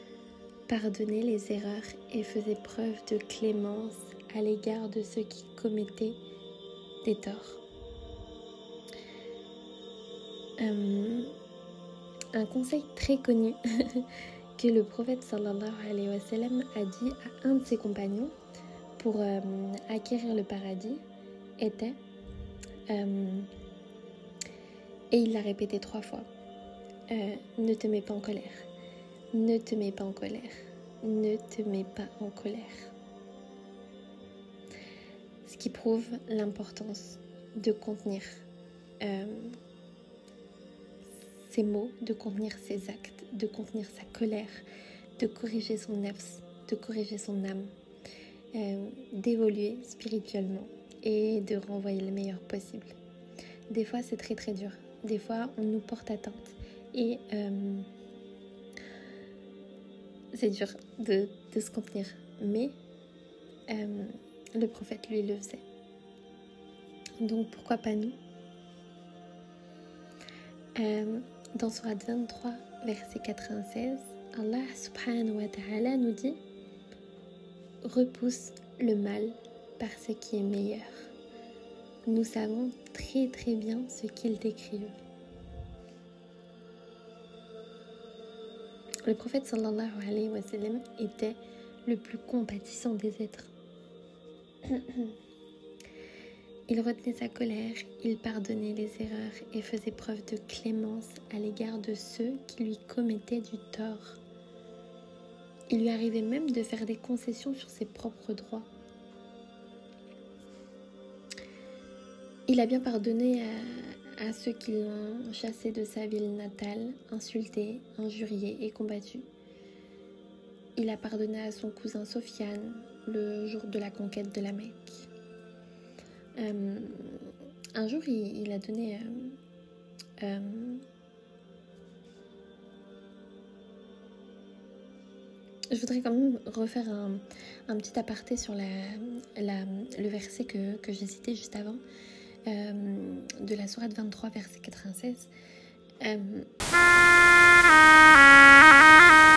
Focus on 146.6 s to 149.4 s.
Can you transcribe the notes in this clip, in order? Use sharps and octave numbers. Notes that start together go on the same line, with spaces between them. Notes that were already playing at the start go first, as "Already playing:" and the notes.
F4
F4
D#4
C#4
D#4
C#4
D#4
F4
D#4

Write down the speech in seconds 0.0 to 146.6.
pardonnait les erreurs et faisait preuve de clémence à l'égard de ceux qui commettaient des torts. Euh, un conseil très connu que le prophète sallallahu alayhi wa sallam a dit à un de ses compagnons pour euh, acquérir le paradis était, euh, et il l'a répété trois fois, ne te mets pas en colère, ne te mets pas en colère, ne te mets pas en colère. Ce qui prouve l'importance de contenir ses mots, de contenir ses actes, de contenir sa colère, de corriger son nefs, de corriger son âme, euh, d'évoluer spirituellement et de renvoyer le meilleur possible. Des fois, c'est très très dur. Des fois, on nous porte atteinte et euh, c'est dur de, se contenir. Mais euh, le prophète, lui, le faisait. Donc, pourquoi pas nous? Dans Surat 23, verset 96, Allah subhanahu wa ta'ala nous dit Repousse le mal par ce qui est meilleur. Nous savons très très bien ce qu'ils décrivent. Le prophète sallallahu alayhi wa sallam était le plus compatissant des êtres. Il retenait sa colère, il pardonnait les erreurs et faisait preuve de clémence à l'égard de ceux qui lui commettaient du tort. Il lui arrivait même de faire des concessions sur ses propres droits. Il a bien pardonné à, ceux qui l'ont chassé de sa ville natale, insulté, injurié et combattu. Il a pardonné à son cousin Sofiane le jour de la conquête de la Mecque. Euh, un jour, il, a donné... Euh, euh, je voudrais quand même refaire un, petit aparté sur le verset que, j'ai cité juste avant, de la Sourate 23, verset 96.